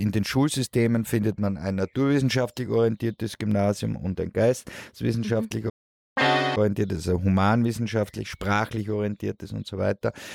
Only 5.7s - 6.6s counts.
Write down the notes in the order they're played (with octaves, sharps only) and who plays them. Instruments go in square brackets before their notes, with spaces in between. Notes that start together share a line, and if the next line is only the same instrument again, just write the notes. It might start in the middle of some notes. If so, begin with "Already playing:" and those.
[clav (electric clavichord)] C#3 C4 [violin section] D4 F#4 D#5